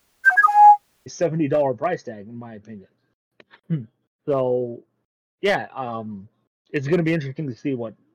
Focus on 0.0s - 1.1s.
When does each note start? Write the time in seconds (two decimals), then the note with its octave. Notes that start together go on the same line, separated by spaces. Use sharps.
0.25 G6
0.30 F#5
0.36 G#6
0.41 D#6
0.47 G#5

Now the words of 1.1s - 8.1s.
seventy dollar price tag, in my opinion. so, yeah, um, it's going to be interesting to see what